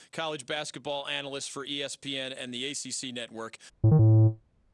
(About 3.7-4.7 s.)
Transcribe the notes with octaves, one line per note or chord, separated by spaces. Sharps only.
A2
D#3
A2